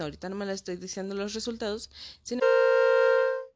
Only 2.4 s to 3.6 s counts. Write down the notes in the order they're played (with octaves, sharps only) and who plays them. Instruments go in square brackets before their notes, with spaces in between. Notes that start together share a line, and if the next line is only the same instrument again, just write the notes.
[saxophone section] A#4 C5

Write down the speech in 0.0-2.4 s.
ahorita no me la estoy diciendo los resultados, sin